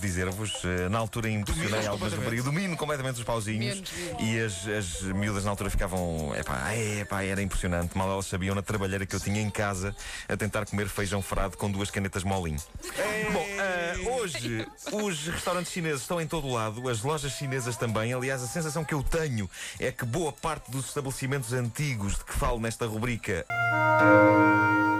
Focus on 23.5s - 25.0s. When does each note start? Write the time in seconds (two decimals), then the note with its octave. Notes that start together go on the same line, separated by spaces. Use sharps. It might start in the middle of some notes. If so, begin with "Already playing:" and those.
Already playing: A#2 F5
23.72 D#4
23.99 G#2 A#4
24.27 A#4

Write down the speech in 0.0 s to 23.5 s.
dizer-vos. Na altura impressionei algumas raparigas. Domino completamente os pauzinhos. Menos. E as, as miúdas na altura ficavam. Epá, epá, era impressionante. Mal elas sabiam na trabalheira que eu tinha em casa a tentar comer feijão frado com duas canetas molinho. Bom, eh, hoje os restaurantes chineses estão em todo o lado, as lojas chinesas também. Aliás, a sensação que eu tenho é que boa parte dos estabelecimentos antigos de que falo nesta rubrica